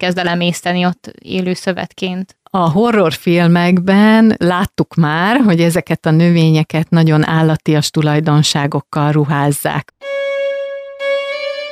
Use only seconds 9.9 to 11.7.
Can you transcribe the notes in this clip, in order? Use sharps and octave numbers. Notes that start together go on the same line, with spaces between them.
C#5
C#5
D5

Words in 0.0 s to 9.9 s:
kezd el emészteni ott élő szövetként. A horrorfilmekben láttuk már, hogy ezeket a növényeket nagyon állatias tulajdonságokkal ruházzák